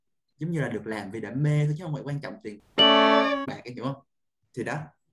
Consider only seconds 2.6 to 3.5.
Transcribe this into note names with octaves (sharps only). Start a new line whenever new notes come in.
A3 C#4 C#5 D5 F#7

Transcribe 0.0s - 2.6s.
Giống như là được làm vì đam mê thôi chứ không phải quan trọng tiền